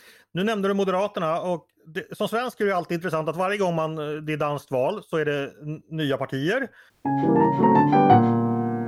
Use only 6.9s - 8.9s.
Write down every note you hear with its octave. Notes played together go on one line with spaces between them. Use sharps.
C#3 G#5
E3 G3 A#3
A5
C#3 A#5
F#3 A3 C4 A#5
D3 A5
G3 B3 G5
A#2 F#5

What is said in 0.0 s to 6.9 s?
Nu nämnde du Moderaterna och det, som svensk är det alltid intressant att varje gång man, eh, det är danskt val så är det nya partier